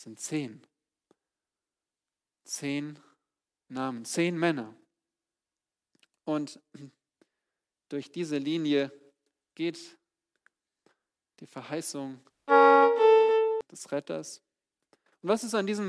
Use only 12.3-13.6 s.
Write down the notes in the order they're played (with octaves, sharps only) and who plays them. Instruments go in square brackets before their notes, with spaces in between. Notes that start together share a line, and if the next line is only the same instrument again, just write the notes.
[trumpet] C#4 [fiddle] A#4
[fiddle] A4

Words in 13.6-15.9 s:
des Retters. Und was ist an diesen